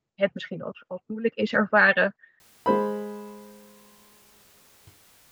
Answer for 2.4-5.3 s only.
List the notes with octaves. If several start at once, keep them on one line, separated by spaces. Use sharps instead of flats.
G#3 C5 B5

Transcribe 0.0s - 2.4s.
het misschien als, als moeilijk is ervaren.